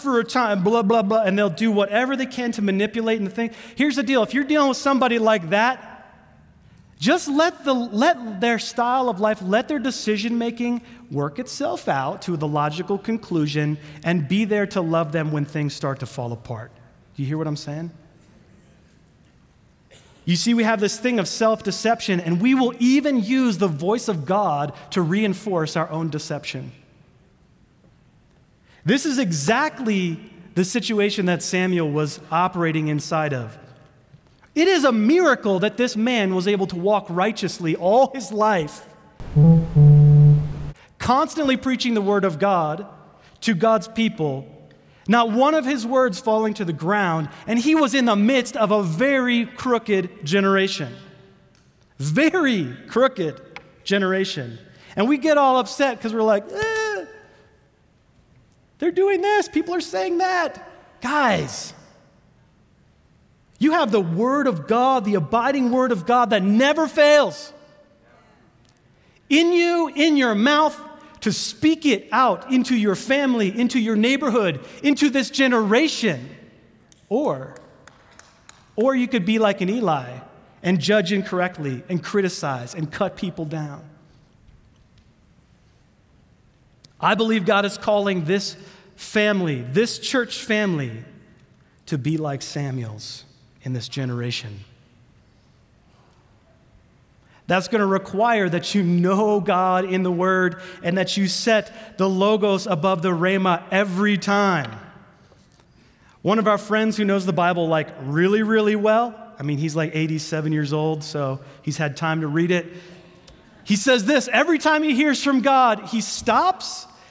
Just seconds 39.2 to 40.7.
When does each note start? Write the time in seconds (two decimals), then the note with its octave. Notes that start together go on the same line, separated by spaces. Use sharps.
39.35 D3
39.44 E3
39.75 D3